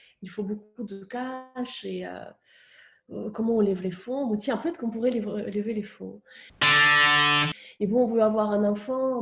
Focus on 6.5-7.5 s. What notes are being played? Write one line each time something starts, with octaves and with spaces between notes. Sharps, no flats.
D3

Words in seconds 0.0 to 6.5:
il faut beaucoup de cash et. Euh, comment on lève les fonds. Bon, tiens, peut-être qu'on pourrait lever les fonds.